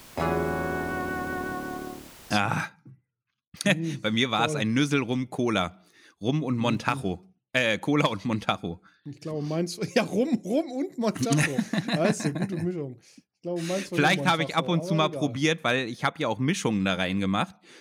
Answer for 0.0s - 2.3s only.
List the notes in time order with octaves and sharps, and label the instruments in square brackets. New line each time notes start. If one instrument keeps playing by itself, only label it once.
[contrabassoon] D1 [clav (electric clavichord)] E2 E3 [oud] C#4 F4 G#4 [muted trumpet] F#4